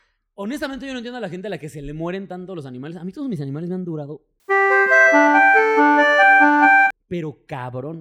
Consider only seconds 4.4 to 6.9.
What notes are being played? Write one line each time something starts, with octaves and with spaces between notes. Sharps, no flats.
G4
C5
E5
D4
G5
A4
D4
D5
G5
D4
G5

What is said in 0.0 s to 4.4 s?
honestamente, yo no entiendo a la gente a la que se le mueren tanto los animales. A mí todos mis animales me han durado,